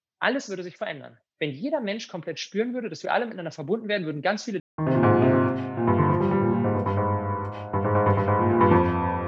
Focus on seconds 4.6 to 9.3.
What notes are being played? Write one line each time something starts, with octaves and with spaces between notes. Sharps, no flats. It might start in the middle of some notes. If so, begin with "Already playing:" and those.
D#3
C3
A#2
G#2
A#2
C3
C3
A#2
G2
D3
F3
G3
G3
A#2
A#2
G#2
G2
G2
G#2
G2
G#2
G#2
G2
G2
G#2
A#2
A#2
G2
F2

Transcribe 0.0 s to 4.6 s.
Alles würde sich verändern. Wenn jeder Mensch komplett spüren würde, dass wir alle miteinander verbunden werden, würden ganz viele